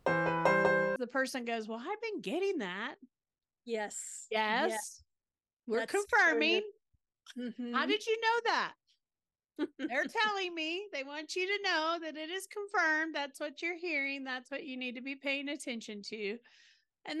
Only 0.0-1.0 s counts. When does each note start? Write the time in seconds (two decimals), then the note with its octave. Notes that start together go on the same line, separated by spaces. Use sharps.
0.06 E3 C5
0.26 B4
0.45 G3 C5
0.65 C5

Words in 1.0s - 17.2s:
the person goes well I've been getting that Yes. Yes. We're That's confirming. Mm-hmm. How did you know that? They're telling me they want you to know that it is confirmed. That's what you're hearing. That's what you need to be paying attention to. And